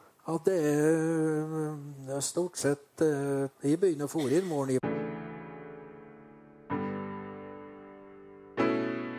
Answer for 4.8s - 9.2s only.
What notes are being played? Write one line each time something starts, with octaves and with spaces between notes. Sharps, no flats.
D2 C#3 E3 A3 D4
G2 D3 G3 B3
B2 A3 C#4 E4